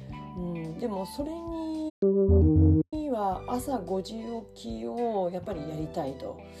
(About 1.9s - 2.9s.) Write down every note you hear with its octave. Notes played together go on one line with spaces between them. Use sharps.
G3
E2
D#3
F2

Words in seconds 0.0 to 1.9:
うん、でもそれに